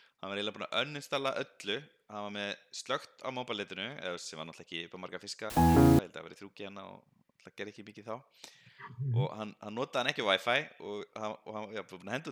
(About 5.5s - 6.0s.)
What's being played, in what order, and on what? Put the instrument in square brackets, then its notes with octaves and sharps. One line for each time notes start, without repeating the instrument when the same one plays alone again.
[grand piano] E2 G#5
C#3 E3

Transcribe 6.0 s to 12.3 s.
ég held að það verið þrúki hann og það gerði ekki mikið þá. Og hann, hann notaði hann ekki Wi-Fi og hann, og hann var búin að henda